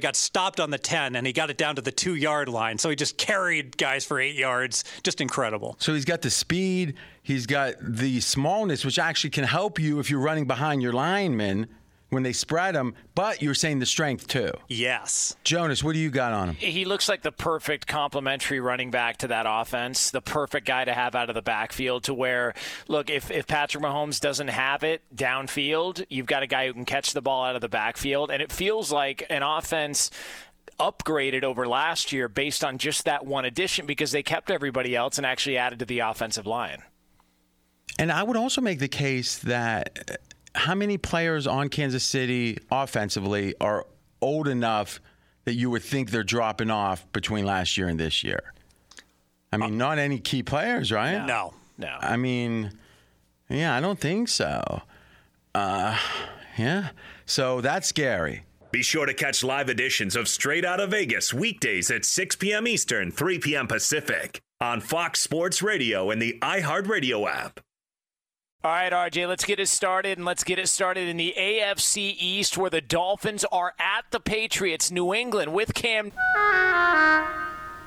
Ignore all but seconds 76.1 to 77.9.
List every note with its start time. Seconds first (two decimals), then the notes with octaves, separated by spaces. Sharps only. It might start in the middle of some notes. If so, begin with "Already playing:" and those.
76.19 F#5
76.35 G#4
76.51 F#4
76.72 F4
76.94 D#4